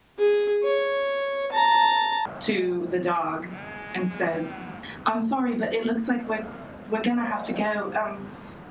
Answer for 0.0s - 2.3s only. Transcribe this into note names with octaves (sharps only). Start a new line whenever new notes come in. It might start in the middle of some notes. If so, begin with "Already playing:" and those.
G#4
C#5
A5 A#5